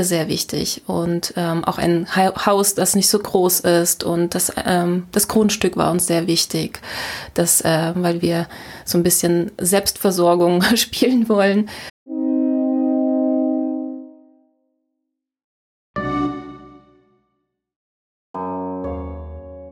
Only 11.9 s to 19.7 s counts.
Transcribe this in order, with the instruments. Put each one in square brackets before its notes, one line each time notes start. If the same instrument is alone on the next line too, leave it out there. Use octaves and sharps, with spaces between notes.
[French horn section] C4 D#4
[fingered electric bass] B1 C3 G#3 [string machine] D4 F#4 F#5 [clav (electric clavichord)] D5
[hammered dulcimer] F#2
[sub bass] D#2 [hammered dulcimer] C#5 F5